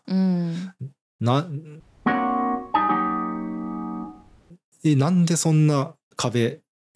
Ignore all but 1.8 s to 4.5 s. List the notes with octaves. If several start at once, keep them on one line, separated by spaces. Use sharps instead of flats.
A#3 C4 D4 F#4 A#4 C#5
G3 D#4 G#5
F#3 A#3 C#4 D#4 G4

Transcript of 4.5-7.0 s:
えなんでそんな壁